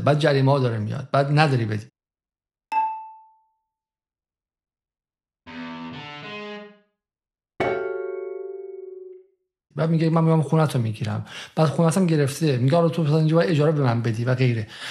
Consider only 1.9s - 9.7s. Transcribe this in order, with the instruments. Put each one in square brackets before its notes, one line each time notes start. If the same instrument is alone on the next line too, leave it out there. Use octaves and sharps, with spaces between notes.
[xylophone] A5
[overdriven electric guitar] E2
D3
G#3
[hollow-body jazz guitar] F#4 G4 A4 C#5 E5 F5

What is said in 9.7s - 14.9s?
بعد میگه من میام خونت رو می‌گیرم. بعد خونتم گرفته. میگه آره تو مثلا اینجا اجاره به من بدی و غیره.